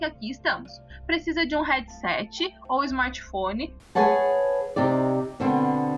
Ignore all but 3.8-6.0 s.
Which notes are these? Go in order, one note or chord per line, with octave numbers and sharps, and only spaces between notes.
G#4 B4 C#5 F#5 A5
C3 D#4 G4 D5
B2 D3 B3 C4